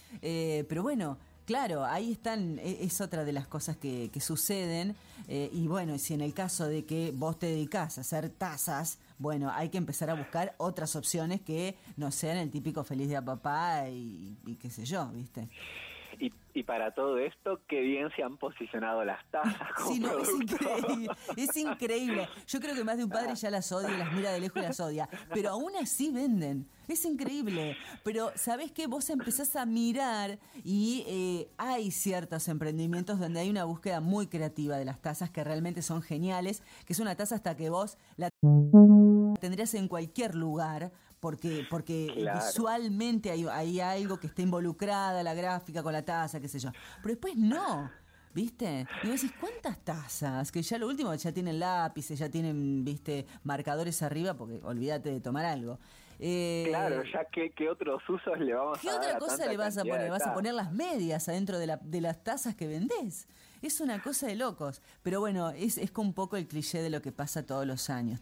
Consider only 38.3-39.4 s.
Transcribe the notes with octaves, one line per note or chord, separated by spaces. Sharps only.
D3
G#3
G#3